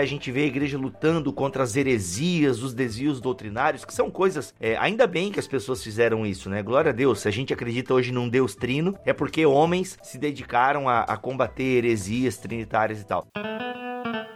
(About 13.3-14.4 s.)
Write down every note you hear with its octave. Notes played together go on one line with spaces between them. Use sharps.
G#3
A3
B3
B3
A#3
A3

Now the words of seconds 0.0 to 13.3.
A gente vê a igreja lutando contra as heresias, os desvios doutrinários, que são coisas. É, ainda bem que as pessoas fizeram isso, né? Glória a Deus. Se a gente acredita hoje num Deus trino, é porque homens se dedicaram a, a combater heresias trinitárias e tal.